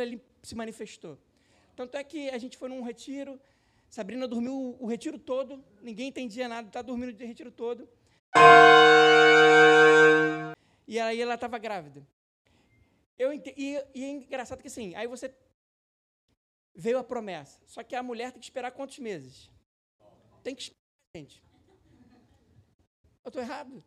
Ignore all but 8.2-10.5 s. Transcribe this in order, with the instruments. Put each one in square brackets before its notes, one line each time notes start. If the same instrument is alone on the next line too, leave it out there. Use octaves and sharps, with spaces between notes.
[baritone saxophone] D#3 [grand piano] F5 C6 D#7 [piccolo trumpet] F#5